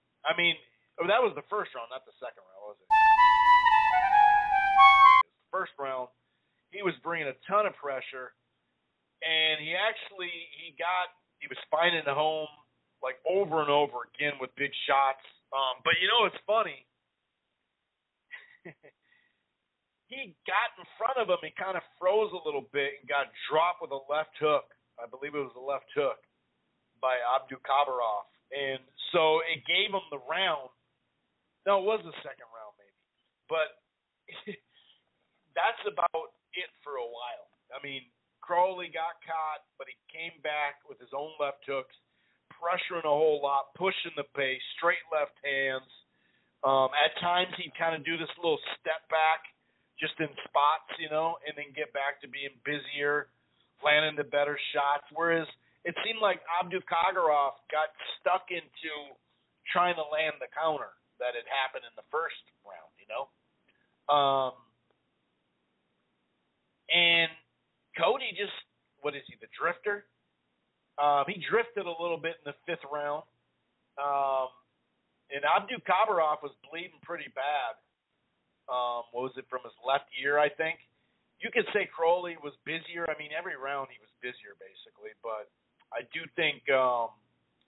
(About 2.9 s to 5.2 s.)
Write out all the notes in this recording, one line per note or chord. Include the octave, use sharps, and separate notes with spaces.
A5
B5
B5
A#5
A5
F#5
G5
G#5
G5
C#6
C6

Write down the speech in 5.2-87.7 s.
It was the first round. He was bringing a ton of pressure, and he actually he got he was finding the home like over and over again with big shots. Um, but you know, it's funny. he got in front of him and kind of froze a little bit and got dropped with a left hook. I believe it was a left hook by Abdukabarov. And so it gave him the round no, it was the second round maybe, but that's about it for a while. I mean, Crowley got caught, but he came back with his own left hooks, pressuring a whole lot, pushing the pace, straight left hands. Um, at times he'd kind of do this little step back just in spots, you know, and then get back to being busier, landing the better shots. Whereas it seemed like Abdu Kagarov got stuck into trying to land the counter that had happened in the first round, you know. Um, and Cody just, what is he, the drifter? Um, he drifted a little bit in the fifth round. Um, and Abdu Kabarov was bleeding pretty bad. Um, what was it, from his left ear, I think? You could say Crowley was busier. I mean, every round he was busier, basically. But I do think um,